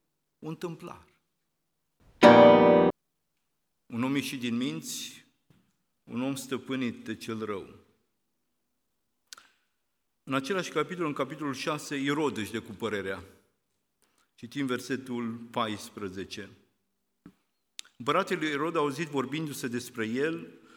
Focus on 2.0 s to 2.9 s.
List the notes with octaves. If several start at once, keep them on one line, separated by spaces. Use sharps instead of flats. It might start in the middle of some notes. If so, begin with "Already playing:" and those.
F2 A#2 D#3 G3 B3